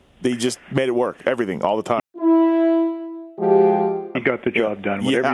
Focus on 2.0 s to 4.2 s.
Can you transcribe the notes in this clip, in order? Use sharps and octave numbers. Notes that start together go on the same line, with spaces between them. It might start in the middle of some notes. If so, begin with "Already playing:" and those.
E4
F3 G#3 F#4 G4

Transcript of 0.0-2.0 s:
they just made it work. Everything, all the time.